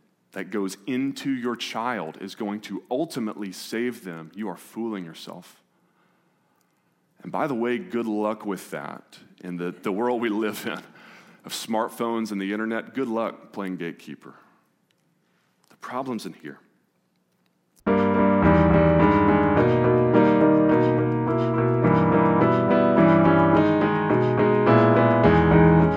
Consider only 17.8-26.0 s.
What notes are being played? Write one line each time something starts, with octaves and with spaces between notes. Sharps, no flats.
G2 G3 A#3
G2 G3 A#3
E2 D#3 G3
E2 D#3 G3
G2 D#3 G#3
G2 D#3 G#3
B2 A#3 D#4
B2 A#3 D#4
D#3 G3 A#3 D#4
D#3 G3 A#3 D#4
B2 A#3 D#4
B2 A#3 D#4
B2 A#3 E4
B2 A#3 E4
G2 E3 A#3 D#4
G2 E3 A#3 D#4
B2 G3 B3 E4
B2 G3 B3 E4
G2 E3 G3 C#4 E4
G2 E3 G3 C#4 E4
D#3 G#3 D#4
D#3 G#3 D#4
B2 G#3 D#4
B2 G#3 D#4
A#2 G#3 B3 E4
A#2 G#3 B3 E4
E2 D#3 G#3 D#4
E2 D#3 G#3 D#4
G#3 C#4